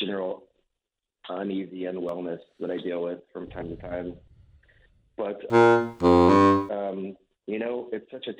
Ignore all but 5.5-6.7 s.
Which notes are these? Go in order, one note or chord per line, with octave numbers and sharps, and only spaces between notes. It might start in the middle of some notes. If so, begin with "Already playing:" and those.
A#2
F2
G2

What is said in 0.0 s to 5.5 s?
general uneasy unwellness that I deal with from time to time. But